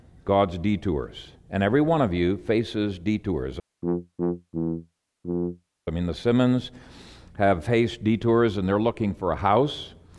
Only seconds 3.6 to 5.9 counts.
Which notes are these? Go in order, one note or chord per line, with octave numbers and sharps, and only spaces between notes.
F2
F2
E2
F2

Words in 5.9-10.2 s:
I mean, the Simmons have faced detours, and they're looking for a house